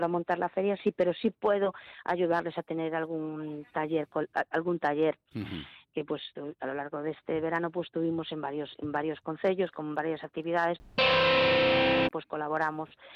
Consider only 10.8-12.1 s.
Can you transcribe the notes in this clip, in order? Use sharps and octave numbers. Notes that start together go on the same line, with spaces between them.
E3 C4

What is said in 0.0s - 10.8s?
a montar la feria, sí, pero sí puedo ayudarles a tener algún taller, algún taller. que pues a lo largo de este verano pues tuvimos en varios en varios concellos con varias actividades